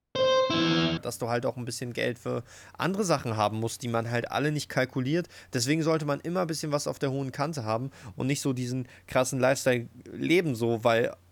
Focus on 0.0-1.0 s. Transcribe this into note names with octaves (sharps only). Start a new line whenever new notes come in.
C5
E2 E4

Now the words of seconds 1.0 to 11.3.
dass du halt auch ein bisschen Geld für andere Sachen haben musst, die man halt alle nicht kalkuliert. Deswegen sollte man immer ein bisschen was auf der hohen Kante haben und nicht so diesen krassen Lifestyle leben, so, weil